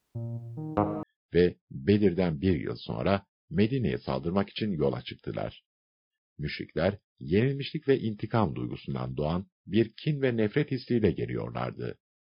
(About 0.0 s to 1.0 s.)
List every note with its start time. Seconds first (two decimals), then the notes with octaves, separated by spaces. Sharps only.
0.15 A#2
0.57 D#3
0.77 G#2 D#3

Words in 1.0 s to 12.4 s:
ve Bedir'den bir yıl sonra Medine'ye saldırmak için yola çıktılar. Müşrikler, yenilmişlik ve intikam duygusundan doğan bir kin ve nefret hissiyle geliyorlardı.